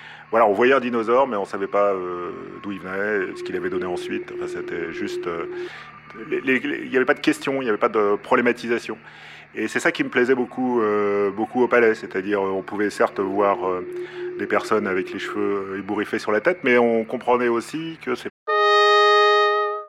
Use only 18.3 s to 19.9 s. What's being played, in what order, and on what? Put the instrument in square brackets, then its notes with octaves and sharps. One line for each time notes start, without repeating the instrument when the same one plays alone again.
[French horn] G#4 [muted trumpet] D#5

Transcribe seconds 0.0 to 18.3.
voilà, on voyait un dinosaure, mais on ne savait pas euh, d'où il venait, ce qu'il avait donné ensuite. Enfin, c'était juste. euh, il n'y avait pas de questions, il n'y avait pas de problématisation. Et c'est ça qui me plaisait beaucoup, euh, beaucoup au palais. C'est-à-dire, on pouvait certes voir euh, des personnes avec les cheveux ébouriffés sur la tête, mais on comprenait aussi que c'est